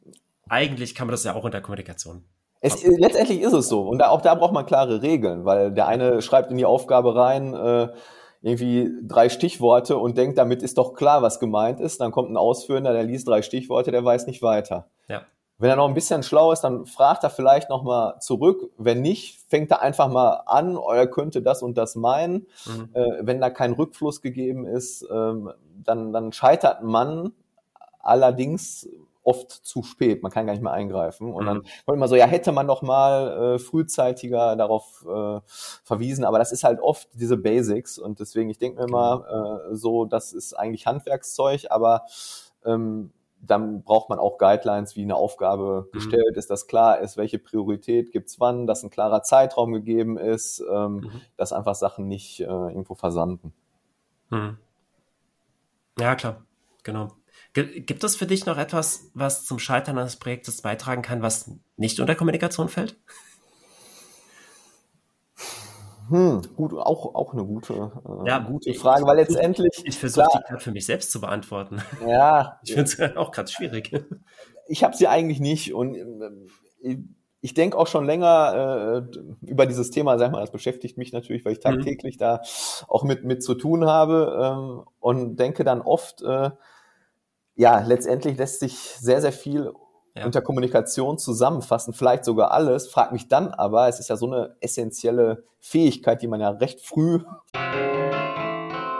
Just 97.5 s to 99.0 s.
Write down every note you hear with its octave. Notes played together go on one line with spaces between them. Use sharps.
C3 F3 C4 F#4 G4
C#3 D4 C5
D#3
A3 F4 A4 C6
E3 A3
C4 F#4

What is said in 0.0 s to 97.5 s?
eigentlich kann man das ja auch unter Kommunikation. Es, letztendlich ist es so. Und da, auch da braucht man klare Regeln, weil der eine schreibt in die Aufgabe rein, äh, irgendwie drei Stichworte und denkt, damit ist doch klar, was gemeint ist. Dann kommt ein Ausführender, der liest drei Stichworte, der weiß nicht weiter. Ja. Wenn er noch ein bisschen schlau ist, dann fragt er vielleicht nochmal zurück. Wenn nicht, fängt er einfach mal an, er könnte das und das meinen. Mhm. Äh, wenn da kein Rückfluss gegeben ist, ähm, dann, dann scheitert man allerdings oft zu spät. Man kann gar nicht mehr eingreifen. Und mhm. dann wollte man so, ja, hätte man noch mal äh, frühzeitiger darauf äh, verwiesen. Aber das ist halt oft diese Basics. Und deswegen, ich denke mir genau. mal äh, so, das ist eigentlich Handwerkszeug, aber ähm, dann braucht man auch Guidelines, wie eine Aufgabe mhm. gestellt mhm. ist, dass klar ist, welche Priorität gibt's wann, dass ein klarer Zeitraum gegeben ist, ähm, mhm. dass einfach Sachen nicht äh, irgendwo versanden. Mhm. Ja, klar, genau. Gibt es für dich noch etwas, was zum Scheitern eines Projektes beitragen kann, was nicht unter Kommunikation fällt? Hm, gut, auch, auch eine gute, äh, ja, gute Frage, ich, weil letztendlich. Ich versuche die gerade für mich selbst zu beantworten. Ja. Ich finde es auch gerade schwierig. Ich habe sie eigentlich nicht und äh, ich denke auch schon länger äh, über dieses Thema, sag mal, das beschäftigt mich natürlich, weil ich mhm. tagtäglich mhm. da auch mit, mit zu tun habe ähm, und denke dann oft, äh, ja, letztendlich lässt sich sehr, sehr viel ja. unter Kommunikation zusammenfassen, vielleicht sogar alles, frag mich dann aber, es ist ja so eine essentielle Fähigkeit, die man ja recht früh